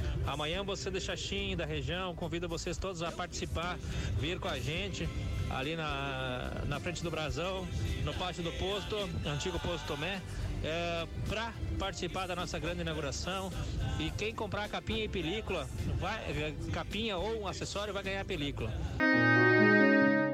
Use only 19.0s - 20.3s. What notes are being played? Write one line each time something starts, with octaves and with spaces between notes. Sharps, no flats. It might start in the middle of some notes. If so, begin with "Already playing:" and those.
Already playing: C4 D#4
A#2
F#4
G#3
C#4
C#3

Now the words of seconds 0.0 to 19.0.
Amanhã você de Xaxim, da região, convido vocês todos a participar, vir com a gente ali na, na frente do Brasão, no pátio do posto, antigo posto Tomé, para participar da nossa grande inauguração. E quem comprar capinha e película, vai, capinha ou um acessório, vai ganhar película.